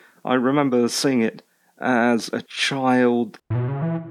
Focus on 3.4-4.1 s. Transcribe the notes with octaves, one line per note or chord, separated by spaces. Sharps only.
A2
B2
C#3
E3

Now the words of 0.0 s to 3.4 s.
I remember seeing it as a child,